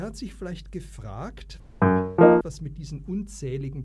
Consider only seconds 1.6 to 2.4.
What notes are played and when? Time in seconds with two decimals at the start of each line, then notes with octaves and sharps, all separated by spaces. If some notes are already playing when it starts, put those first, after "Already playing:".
1.82 F#2
2.18 F3 A#3 D#4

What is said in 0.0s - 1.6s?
hat sich vielleicht gefragt,